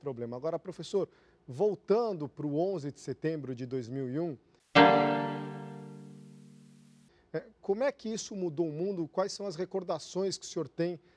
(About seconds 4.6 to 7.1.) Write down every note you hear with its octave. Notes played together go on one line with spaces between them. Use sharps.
D3 G3 A#3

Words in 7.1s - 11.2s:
é, como é que isso mudou o mundo? Quais são as recordações que o senhor tem